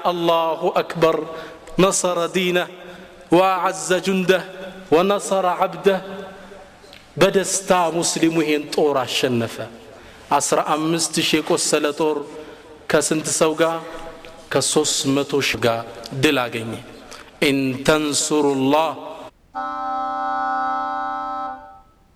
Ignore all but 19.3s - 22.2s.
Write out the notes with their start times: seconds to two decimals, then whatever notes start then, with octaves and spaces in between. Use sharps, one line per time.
19.55 C4 D4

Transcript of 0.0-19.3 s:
አላሁ አክበር ነሰረ ዲነህ ወአዘ ጁንደህ ወነሰረ ዓብደህ በደስታ ሙስሊሙ ይሄን ጦር አሸነፈ። አስራ አምስት ሺህ የቆሰለ ጦር ከስንት ሰው ጋር? ከሶስት መቶ ሺህ ጋር ድል አገኘ። ኢንተንሱሩላህ